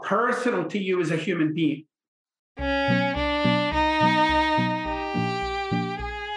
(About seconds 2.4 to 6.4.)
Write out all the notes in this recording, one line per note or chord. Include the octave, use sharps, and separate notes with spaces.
C2 C#4
B2 F#3 B3
C2 D4
B2 F#3 B3
C2 D#4
B2 F#3 B3
C2
B2 F#3 B3
A#1 G4
A#2 F3 A#3 D4
A#1
A#2 F3 A#3 D4
A#1 G#4